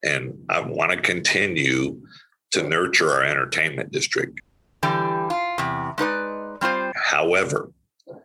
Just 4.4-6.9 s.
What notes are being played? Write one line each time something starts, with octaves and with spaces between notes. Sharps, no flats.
D3 E3 G3 G4
F4
E2 C3
G#3 D#4 B4 D5
G3 C4 F4 C5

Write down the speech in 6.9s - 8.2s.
However,